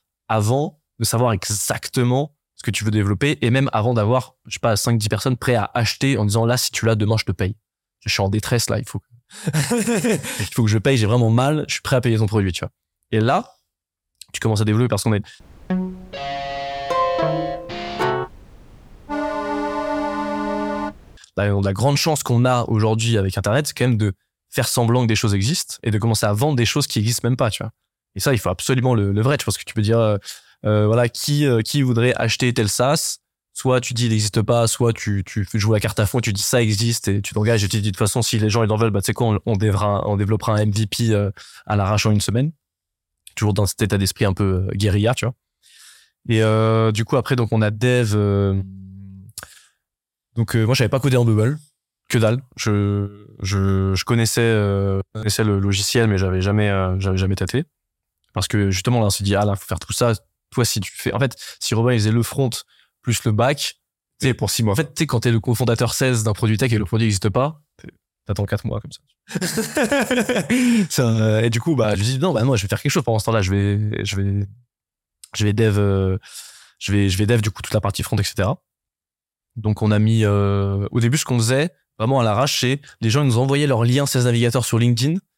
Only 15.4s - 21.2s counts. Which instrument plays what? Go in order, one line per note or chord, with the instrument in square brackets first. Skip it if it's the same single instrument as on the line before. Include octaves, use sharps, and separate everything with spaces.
[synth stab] F#3
[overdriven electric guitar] C#5 F5
[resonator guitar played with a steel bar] C5
[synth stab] D#3 E4
[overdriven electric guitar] G#2 F4
[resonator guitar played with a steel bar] C3 F#4 A4
[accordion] G#3 D4